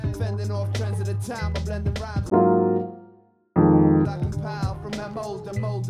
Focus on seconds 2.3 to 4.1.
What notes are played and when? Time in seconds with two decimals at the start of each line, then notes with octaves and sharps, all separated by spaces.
2.31 G#2 F#3 A#3 F4
3.56 F2 D#3 G#3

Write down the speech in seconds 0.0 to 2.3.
fending off trends of the time by blending rhymes